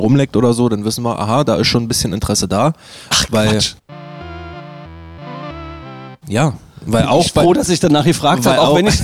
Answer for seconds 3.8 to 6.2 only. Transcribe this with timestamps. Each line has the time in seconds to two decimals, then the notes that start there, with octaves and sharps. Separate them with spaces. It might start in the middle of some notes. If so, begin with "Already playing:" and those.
3.89 D3 F3
4.21 E2 F4
4.53 D3 F3
4.85 E2
5.18 D3 F3
5.27 B3
5.34 C4
5.43 D4
5.50 D2 E4
5.82 C3 G3